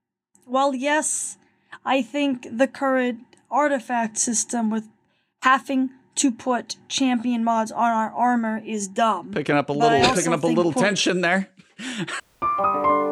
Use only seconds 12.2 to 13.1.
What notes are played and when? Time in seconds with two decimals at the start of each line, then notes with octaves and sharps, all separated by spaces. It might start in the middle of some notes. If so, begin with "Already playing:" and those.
12.42 F4 D6
12.58 G3
12.64 D#6
12.74 D3
12.84 D4 C6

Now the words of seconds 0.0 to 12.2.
well, yes, I think the current artifact system with having to put champion mods on our armor is dumb. Picking up a little, picking up a little put- tension there.